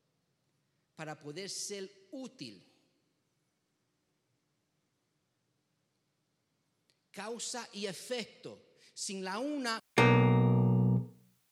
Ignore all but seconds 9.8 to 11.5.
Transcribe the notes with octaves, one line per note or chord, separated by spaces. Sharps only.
B1 A#3